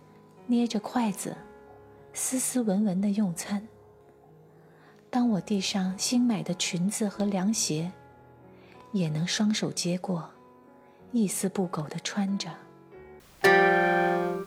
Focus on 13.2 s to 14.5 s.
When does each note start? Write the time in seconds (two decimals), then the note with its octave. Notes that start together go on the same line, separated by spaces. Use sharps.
13.44 F3 G3 G4 G5 A6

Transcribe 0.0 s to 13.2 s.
捏着筷子，斯斯文文的用餐。当我递上新买的裙子和凉鞋，也能双手接过，一丝不苟的穿着。